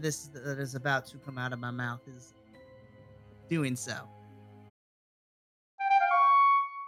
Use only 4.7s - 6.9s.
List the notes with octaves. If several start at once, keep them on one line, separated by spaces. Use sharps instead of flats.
G5
G5
F5
C#6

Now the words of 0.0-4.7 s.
this that is about to come out of my mouth is doing so.